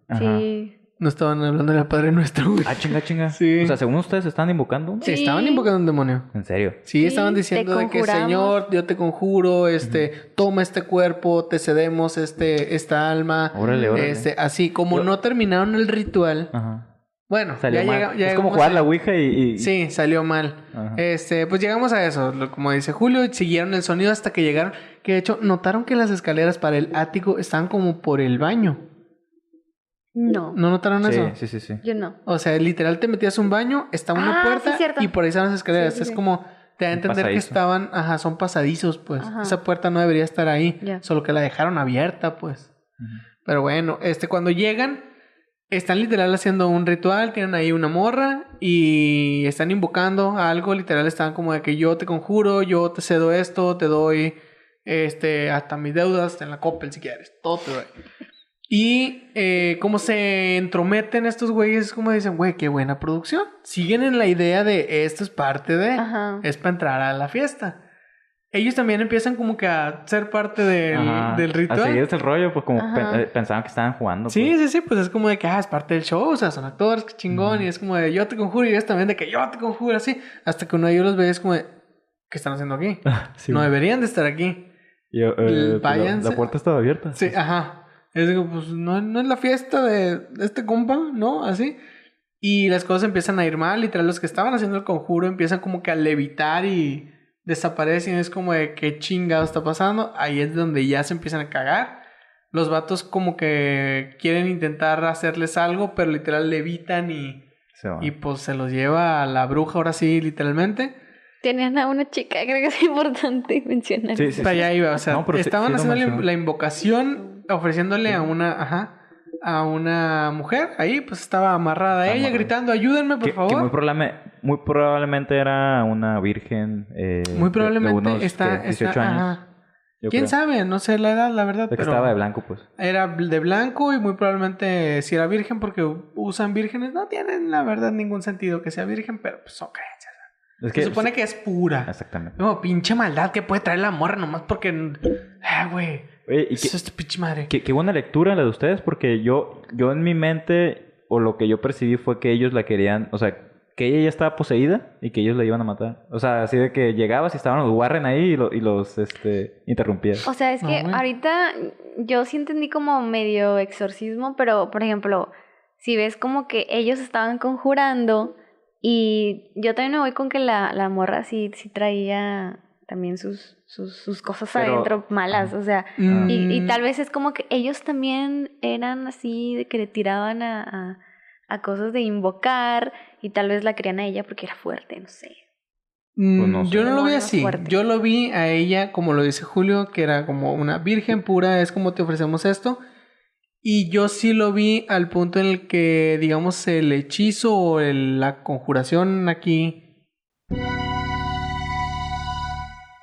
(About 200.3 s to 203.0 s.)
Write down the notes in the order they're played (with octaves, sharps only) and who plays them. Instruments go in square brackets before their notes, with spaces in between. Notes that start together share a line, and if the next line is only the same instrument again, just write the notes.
[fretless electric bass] D1 F#2 B3 [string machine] F#5 B5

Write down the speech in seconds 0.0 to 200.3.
Ajá. Sí. No estaban hablando del Padre Nuestro, güey. Ah, chinga, chinga. Sí. O sea, según ustedes están invocando. Sí, Sí. estaban invocando un demonio. En serio. Sí, Sí, estaban diciendo de que. Señor, yo te conjuro, este, toma este cuerpo, te cedemos este, esta alma. Órale, órale. Este, así como Yo- no terminaron el ritual. Ajá. Bueno, Salió ya mal. llega- ya es como jugar a- la Ouija y... y- Sí, salió mal. Ajá. Este, pues llegamos a eso, lo- como dice Julio, siguieron el sonido hasta que llegaron, que de hecho notaron que las escaleras para el ático estaban como por el baño. No, ¿No notaron sí, eso? sí, sí, sí. yo no. O sea, literal te metías a un baño, estaba una Ah, puerta sí, y por ahí estaban las escaleras. Sí, sí, es como te da a entender que estaban, ajá, son pasadizos, pues. Ajá. Esa puerta no debería estar ahí, solo que la dejaron abierta, pues. Pero bueno, este cuando llegan están literal haciendo un ritual, tienen ahí una morra y están invocando algo, literal están como de que yo te conjuro, yo te cedo esto, te doy este hasta mis deudas en la Coppel si quieres, todo te doy. Y eh, como se entrometen estos güeyes, es como dicen, güey, qué buena producción. Siguen en la idea de esto es parte de, Ajá. es para entrar a la fiesta. Ellos también empiezan como que a ser parte del, Ajá. del ritual. A seguir el rollo, pues como pe- pensaban que estaban jugando. Sí, pues. sí, sí, pues es como de que, ah, es parte del show, o sea, son actores, qué chingón, y es como de yo te conjuro, y ellos también de que yo te conjuro, así, hasta que uno de ellos los ve es como de, ¿qué están haciendo aquí? Sí, no deberían de estar aquí. Yo, eh, pero la, puerta estaba abierta. Sí, ajá. Es como, pues no, no es la fiesta de, de este compa, ¿no? Así. Y las cosas empiezan a ir mal, literal, los que estaban haciendo el conjuro empiezan como que a levitar y desaparecen, es como de qué chingado está pasando, ahí es donde ya se empiezan a cagar. Los vatos como que quieren intentar hacerles algo, pero literal levitan y, y pues se los lleva a la bruja ahora sí, literalmente. Tenían a una chica, creo que es importante mencionar. Sí, sí, Para sí. allá iba, o sea, No, estaban haciendo la, invocación, ofreciéndole a una, ajá, a una mujer, ahí pues estaba amarrada a ella, gritando, ayúdenme, por Que, que favor. muy, probable- muy probablemente era una virgen. eh, Muy de- de probablemente unos, está, ¿qué? 18 está- años. ajá. yo ¿Quién creo. sabe? No sé la edad, la verdad, que pero estaba de blanco, pues. era de blanco y muy probablemente si era virgen porque usan vírgenes, no tienen la verdad ningún sentido que sea virgen, pero pues son creencias. Es Se supone que es pura. Exactamente. No, pinche maldad que puede traer la morra nomás porque... Ah, güey. Oye, ¿y Eso qué, es pinche madre. qué- qué buena lectura la de ustedes, porque yo, yo en mi mente, o lo que yo percibí fue que ellos la querían, o sea, que ella ya estaba poseída y que ellos la iban a matar. O sea, así de que llegabas y estaban los Warren ahí y, lo- y los este, interrumpías. O sea, es que ahorita yo sí entendí como medio exorcismo, pero por ejemplo, si ves como que ellos estaban conjurando y yo también me voy con que la, la morra sí, sí traía también sus, sus, sus cosas Pero- adentro malas, o sea, Mm, y, y tal vez es como que ellos también eran así de que le tiraban a, a, a cosas de invocar y tal vez la querían a ella porque era fuerte, no sé. Mm, Pues no. Yo no lo vi así. fuerte. Yo lo vi a ella, como lo dice Julio, que era como una virgen pura, es como te ofrecemos esto. Y yo sí lo vi al punto en el que, digamos, el hechizo o el- la conjuración aquí